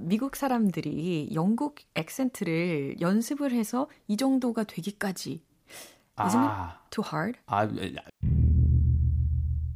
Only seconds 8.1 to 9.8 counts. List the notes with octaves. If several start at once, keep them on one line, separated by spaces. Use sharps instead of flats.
D#1 B1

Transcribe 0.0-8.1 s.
미국 사람들이 영국 액센트를 연습을 해서 이 정도가 되기까지 아. it too hard? I,